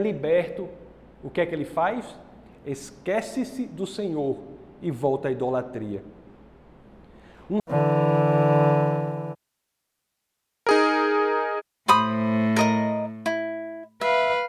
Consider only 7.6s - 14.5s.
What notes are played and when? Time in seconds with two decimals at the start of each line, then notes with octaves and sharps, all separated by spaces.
7.70 D3 E3
10.67 D#4 G#4 A#4
11.88 A2 C5 B5 D#6
12.56 A#4 D#5 D#6
13.26 E4
14.01 B4 E5 F5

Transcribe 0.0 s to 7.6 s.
liberto, o que é que ele faz? Esquece-se do Senhor e volta à idolatria. Um